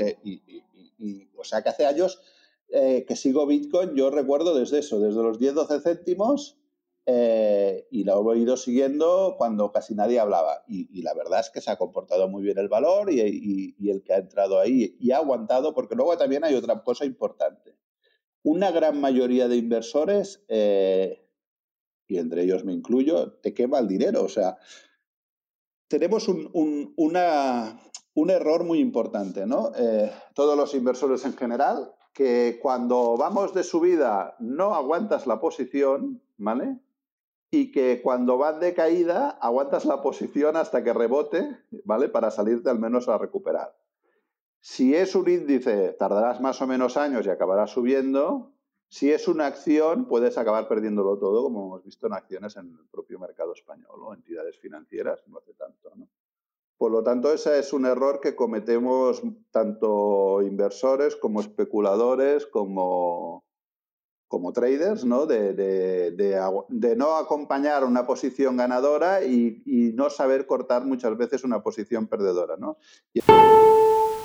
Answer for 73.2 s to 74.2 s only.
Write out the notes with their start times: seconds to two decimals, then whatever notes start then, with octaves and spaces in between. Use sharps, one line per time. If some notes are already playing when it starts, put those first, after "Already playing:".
73.29 A4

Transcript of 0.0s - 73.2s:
le, y, o sea que hace años eh, que sigo Bitcoin, yo recuerdo desde eso, desde los 10-12 céntimos eh, y lo he ido siguiendo cuando casi nadie hablaba. Y, la verdad es que se ha comportado muy bien el valor y, el que ha entrado ahí y ha aguantado, porque luego también hay otra cosa importante. Una gran mayoría de inversores, eh, y entre ellos me incluyo, te quema el dinero. O sea, tenemos un, una, un error muy importante, ¿no? Eh, todos los inversores en general, que cuando vamos de subida no aguantas la posición, ¿vale? y que cuando vas de caída aguantas la posición hasta que rebote, ¿vale? Para salirte al menos a recuperar. Si es un índice, tardarás más o menos años y acabarás subiendo. Si es una acción, puedes acabar perdiéndolo todo, como hemos visto en acciones en el propio mercado español o entidades financieras, no hace tanto. ¿no? Por lo tanto, ese es un error que cometemos tanto inversores como especuladores, como, como traders, ¿no? De, de, no acompañar una posición ganadora y, no saber cortar muchas veces una posición perdedora, ¿no? Y